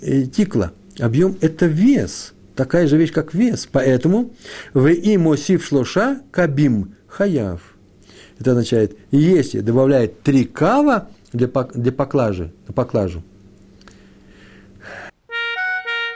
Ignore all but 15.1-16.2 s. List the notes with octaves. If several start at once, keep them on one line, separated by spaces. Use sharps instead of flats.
A#4
F#5
A#4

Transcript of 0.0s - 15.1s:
э, тикла. Объем– это вес. Такая же вещь, как вес. Поэтому в имосив шлоша кабим хаяв. Это означает, если добавляет три кава для, для поклажи, на поклажу,